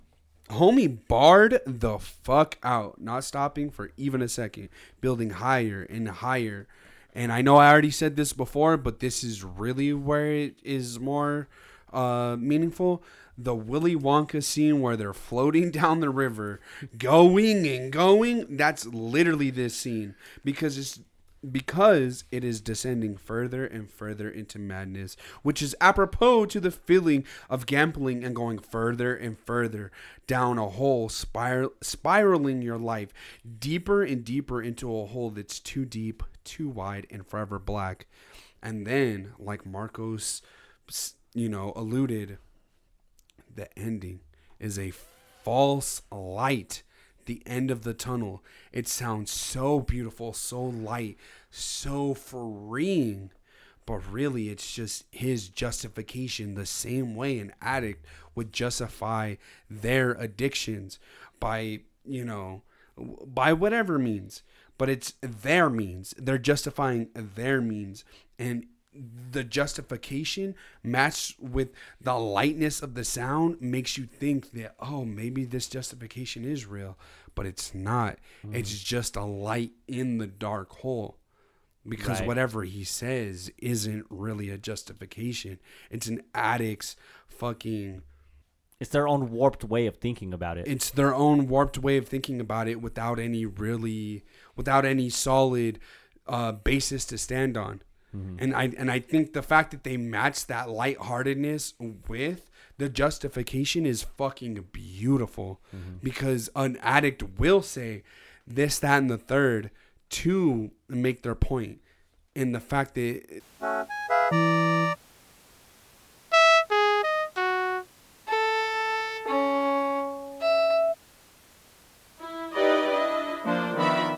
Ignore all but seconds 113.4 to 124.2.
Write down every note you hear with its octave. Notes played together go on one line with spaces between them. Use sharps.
A3 C#4 F#4
G#5
G#4 B4 E5 F5
E3 D5 A#5
E5
G#4
D#5
F#4
A4
C#4
E5
E4
D#4 E4 G4 B4 D5 D#5
D4 E4 D#5
F3 A#3 D4 C5
D#3 F3 B3 D5 E5 B5